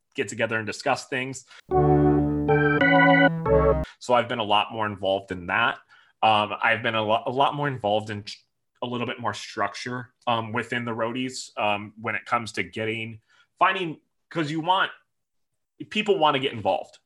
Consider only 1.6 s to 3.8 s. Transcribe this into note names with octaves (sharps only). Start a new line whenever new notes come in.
D2 D3 F#4
D3 A4 G5
E3 C#4 F#5 B5
C2 D#3 A4 C#5